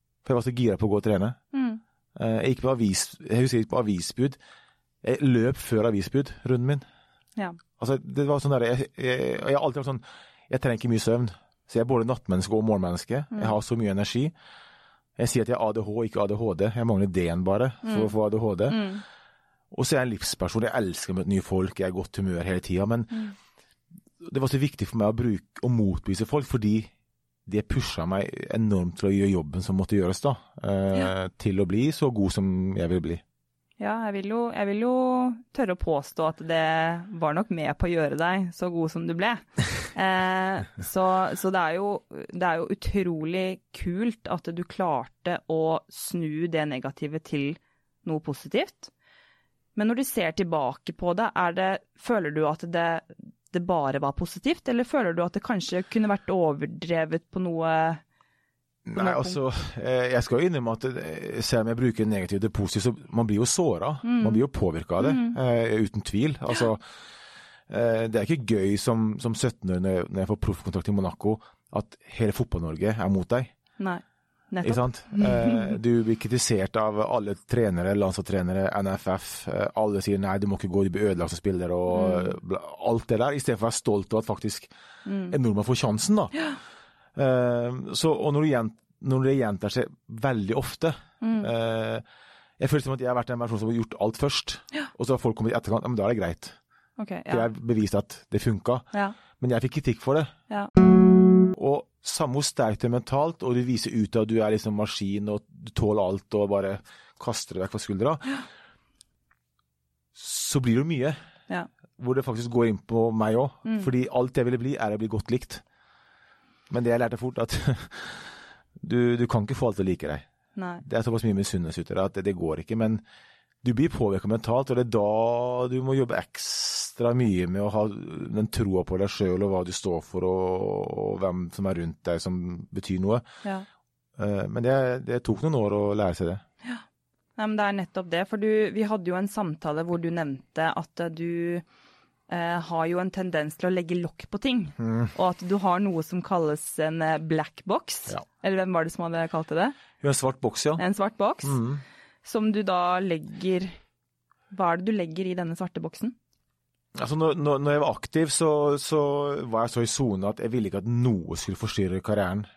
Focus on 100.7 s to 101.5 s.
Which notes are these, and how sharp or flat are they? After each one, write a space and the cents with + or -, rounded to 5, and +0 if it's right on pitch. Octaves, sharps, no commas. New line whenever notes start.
F#3 +0 A3 +0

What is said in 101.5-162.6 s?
Og samme hvor sterkt du er mentalt, og du viser ut at du er liksom maskin og du tåler alt og bare kaster det vekk fra skuldra, så blir det mye ja. hvor det faktisk går inn på meg òg. Mm. Fordi alt jeg ville bli, er å bli godt likt. Men det jeg lærte fort, at du, du kan ikke få alt til å like deg. Nei. Det er såpass mye misunnelse ute at det, det går ikke. Men du blir påvirka mentalt, og det er da du må jobbe ekstra mye med å ha den troa på deg sjøl og hva du står for, og, og hvem som er rundt deg som betyr noe. Ja. Eh, Men det, det tok noen år å lære seg det. Nei, men det er nettopp det. For du, vi hadde jo en samtale hvor du nevnte at du har jo en tendens til å legge lokk på ting. Og at du har noe som kalles en eh, black box. Ja. Eller hvem var det som hadde kalt det det? En svart boks, ja. En svart boks. Som du da legger Hva er det du legger i denne svarte boksen? Altså når, når, jeg var aktiv, så, så var jeg så i sone at jeg ville ikke at noe skulle forstyrre karrieren.